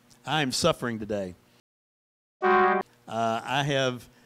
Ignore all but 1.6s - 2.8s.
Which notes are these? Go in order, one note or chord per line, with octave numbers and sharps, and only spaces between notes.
G3 G#3 F#4 G4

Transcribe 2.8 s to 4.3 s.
Uh, I have